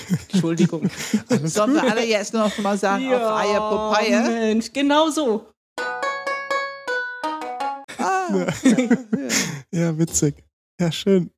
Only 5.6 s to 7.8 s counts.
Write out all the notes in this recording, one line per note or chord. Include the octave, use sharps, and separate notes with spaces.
B2 F#3 B3 B4
C#5
C#5
C#5
B4
D#4
B3
C#4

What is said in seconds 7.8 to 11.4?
Ah, Ja. ja. Ja, witzig. Ja, schön.